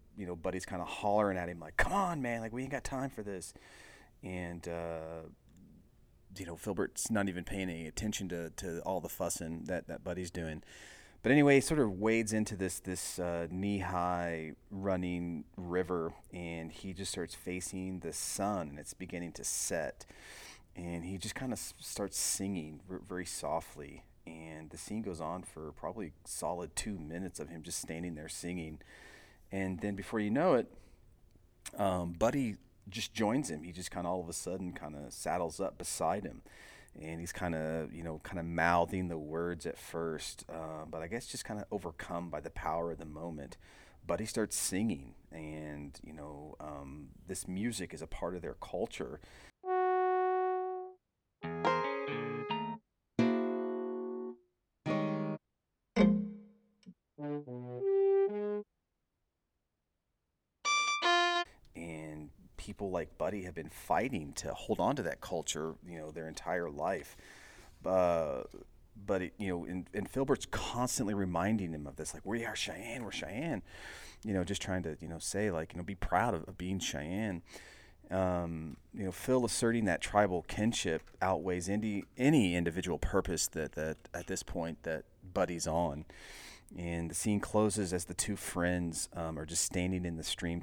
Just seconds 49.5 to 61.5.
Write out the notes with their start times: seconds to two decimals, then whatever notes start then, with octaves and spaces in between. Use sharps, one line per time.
49.66 F#4
51.44 E2 G#4
51.65 A#4 C5
51.84 C#4
52.08 A#2 D3
52.50 D#2 A3 A#5
53.19 A#3 D4 E4 F#4 G#4 C5
54.86 D#3 G3 G#3 C#5
55.97 F3 G#3 A#3
57.19 D3
57.47 B2
57.80 G4
58.28 G#3
60.65 D6
61.02 F4